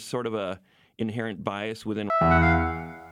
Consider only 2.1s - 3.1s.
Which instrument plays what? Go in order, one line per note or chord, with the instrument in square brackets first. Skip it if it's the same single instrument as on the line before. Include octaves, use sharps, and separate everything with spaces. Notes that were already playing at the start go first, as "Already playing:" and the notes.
Already playing: [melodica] E5
[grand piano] E2
[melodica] F#5
F5